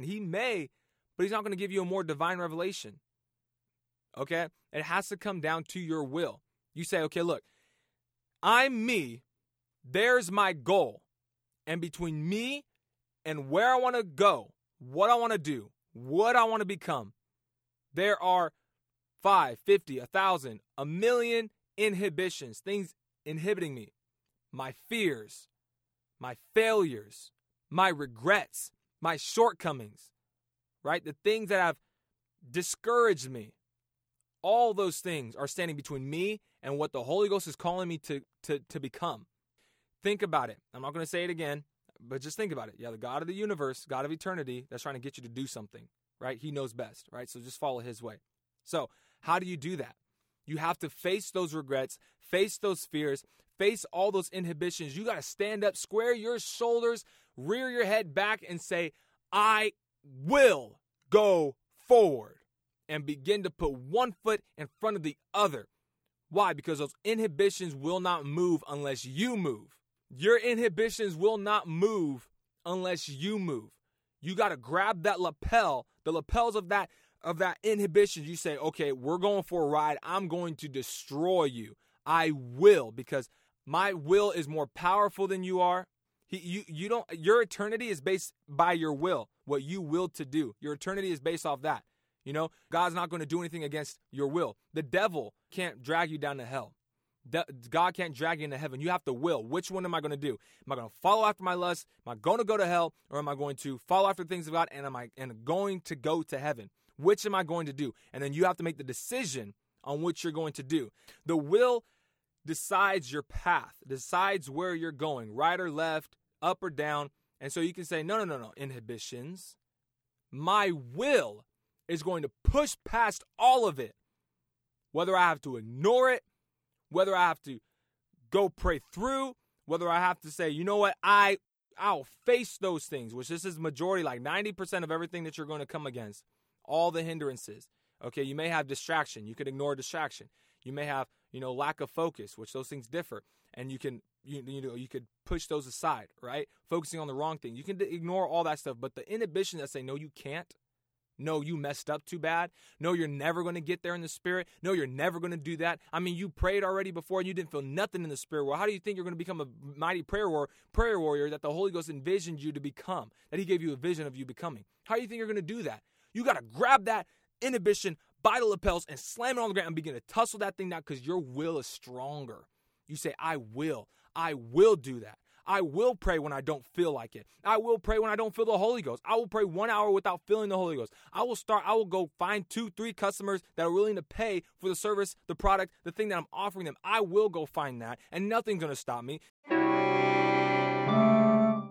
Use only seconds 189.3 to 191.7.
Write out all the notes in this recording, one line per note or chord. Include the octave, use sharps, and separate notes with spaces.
C3 G3 D4 E4 F#4 C#5
C#3 G#3 A3 D6